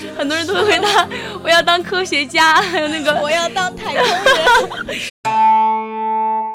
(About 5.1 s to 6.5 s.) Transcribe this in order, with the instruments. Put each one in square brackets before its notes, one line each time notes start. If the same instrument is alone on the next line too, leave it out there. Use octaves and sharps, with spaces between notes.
[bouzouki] A3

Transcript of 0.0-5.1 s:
很多人都会回答，我要当科学家，还有那个我要当太空人。